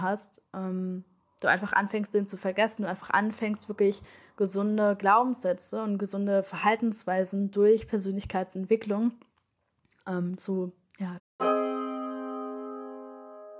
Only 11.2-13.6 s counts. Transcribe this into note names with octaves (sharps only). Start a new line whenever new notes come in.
C4 G#4 D#5 G5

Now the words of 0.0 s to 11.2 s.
hast, ähm, du einfach anfängst, den zu vergessen, du einfach anfängst, wirklich gesunde Glaubenssätze und gesunde Verhaltensweisen durch Persönlichkeitsentwicklung ähm, zu, ja,